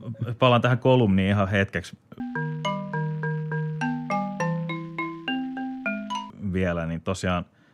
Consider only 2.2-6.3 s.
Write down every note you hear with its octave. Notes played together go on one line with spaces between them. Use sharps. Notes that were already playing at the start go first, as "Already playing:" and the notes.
Already playing: B3
D#3
G3 B5
D#3
D#3
D#3
B3 A5
G3 G#5
E3 A5
E4
E4
C4
C4
G#3
B5
A#5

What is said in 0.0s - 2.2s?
palaan tähän kolumniin ihan hetkeksi